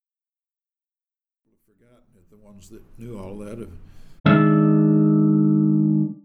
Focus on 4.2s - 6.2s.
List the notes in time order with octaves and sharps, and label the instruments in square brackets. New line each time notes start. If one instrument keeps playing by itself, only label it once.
[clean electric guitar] D#3 G#3 D4 E5